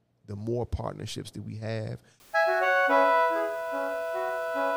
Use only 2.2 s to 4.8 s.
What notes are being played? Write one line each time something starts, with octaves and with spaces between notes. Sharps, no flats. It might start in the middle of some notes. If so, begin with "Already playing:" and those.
E5 G#5
F#4
C#5 F#5
C#4 B4 E5
E4 G#4
C#4
F#4
C#4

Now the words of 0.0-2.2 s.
the more partnerships that we have,